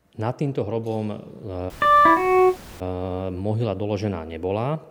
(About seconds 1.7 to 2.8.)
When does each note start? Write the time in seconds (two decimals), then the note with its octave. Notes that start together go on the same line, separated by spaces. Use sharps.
1.82 D5
2.05 E4
2.17 F#4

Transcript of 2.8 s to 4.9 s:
mohyla doložená nebola.